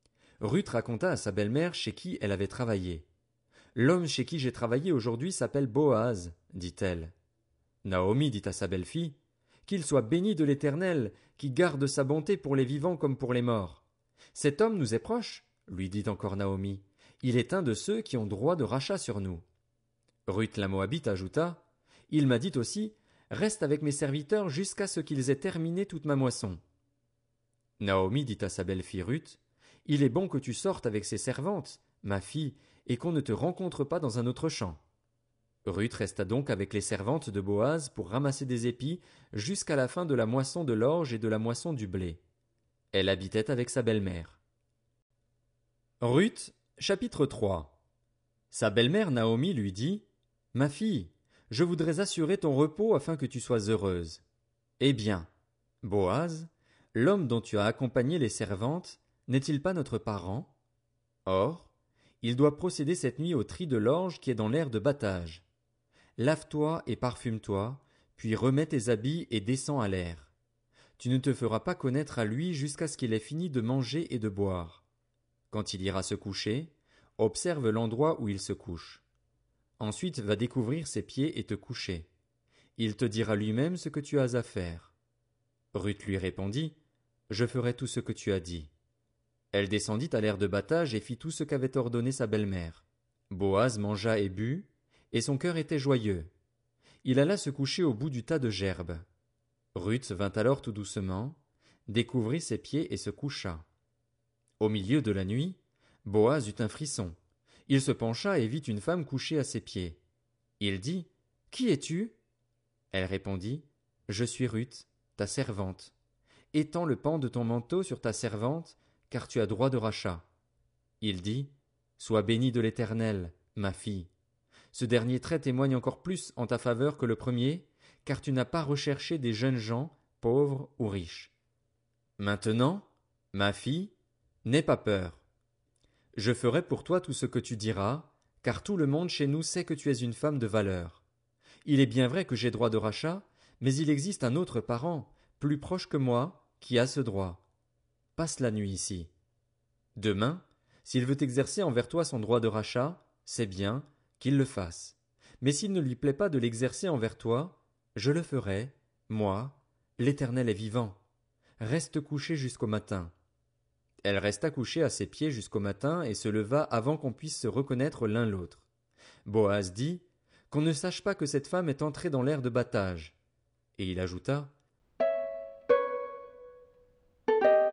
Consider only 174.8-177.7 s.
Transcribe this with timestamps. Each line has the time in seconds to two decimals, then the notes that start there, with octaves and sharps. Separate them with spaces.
175.00 C#5 E5
175.69 B4 C#5
177.28 A4
177.41 G4 D#5